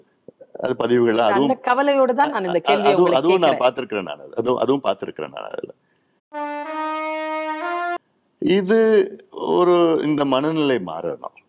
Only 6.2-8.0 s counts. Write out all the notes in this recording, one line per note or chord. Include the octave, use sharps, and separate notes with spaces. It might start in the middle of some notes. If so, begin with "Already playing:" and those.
D4
D#4
F4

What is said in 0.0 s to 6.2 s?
அது பதிவுகள்லாம் அந்த அதுவும் கவலையோட தான் நான் இந்த கேள்வியை அதுவும் நான் பார்த்துருக்கிறேன் நான் அது. அதுவும் அதுவும் பார்த்துருக்கிறேன் நான் அதில்.